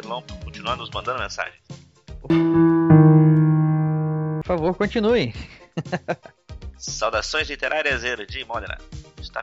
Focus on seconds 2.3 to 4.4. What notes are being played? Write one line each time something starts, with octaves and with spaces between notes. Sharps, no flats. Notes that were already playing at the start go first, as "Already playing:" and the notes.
Already playing: E3
E3
D#3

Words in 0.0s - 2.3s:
Irlão, por continuar nos mandando mensagens. Por